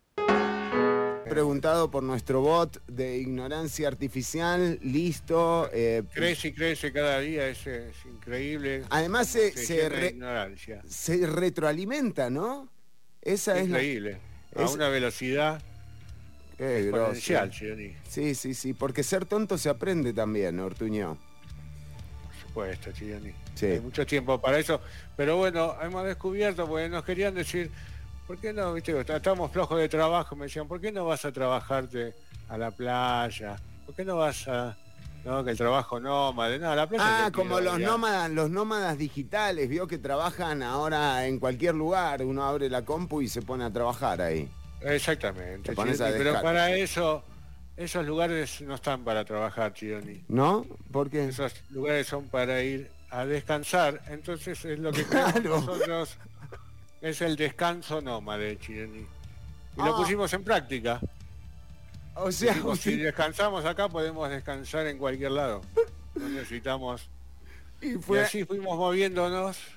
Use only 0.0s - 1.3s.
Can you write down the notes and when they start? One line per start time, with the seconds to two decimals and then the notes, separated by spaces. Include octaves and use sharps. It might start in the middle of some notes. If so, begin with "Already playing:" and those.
0.18 G#4
0.28 C#2 F#4
0.72 B2 G#3 B3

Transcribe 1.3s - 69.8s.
preguntado por nuestro bot de ignorancia artificial, listo. eh, Crece y crece cada día, es, es increíble. además se, Se se, llena de re- ignorancia. se retroalimenta, ¿no? Esa es. Increíble. A es- una velocidad Qué exponencial. Sí, sí, sí, porque ser tonto se aprende también, Ortuño. Por supuesto, Chironi. Sí. Hay mucho tiempo para eso. Pero bueno, hemos descubierto, porque nos querían decir, ¿por qué no? Viste, estamos flojos de trabajo. Me decían, ¿por qué no vas a trabajarte a la playa? ¿Por qué no vas a.? No, que el trabajo nómade. No, la playa. Ah, como los ya. nómadas, los nómadas digitales, vio que trabajan ahora en cualquier lugar, uno abre la compu y se pone a trabajar ahí. Exactamente. Te pones a Chironi, Pero para eso, esos lugares no están para trabajar, Chironi. ¿No? Porque Esos lugares son para ir a descansar. Entonces es lo que Claro. nosotros es el descanso nómade, Chironi. Y Ah. lo pusimos en práctica. o sea, si descansamos acá podemos descansar en cualquier lado. No necesitamos. y Y fue así fuimos moviéndonos.